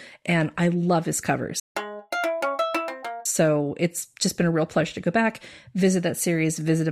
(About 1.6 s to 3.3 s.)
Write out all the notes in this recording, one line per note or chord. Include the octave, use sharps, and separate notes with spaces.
G#3
F5
E4
C#4
E5
E4
C4
A#3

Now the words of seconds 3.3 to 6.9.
So it's just been a real pleasure to go back, visit that series, visit a